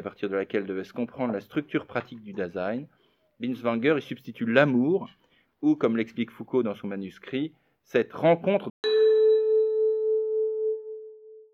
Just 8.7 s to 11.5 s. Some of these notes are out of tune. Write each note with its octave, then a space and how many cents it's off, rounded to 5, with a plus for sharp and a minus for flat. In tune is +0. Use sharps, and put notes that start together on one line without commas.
A4 -15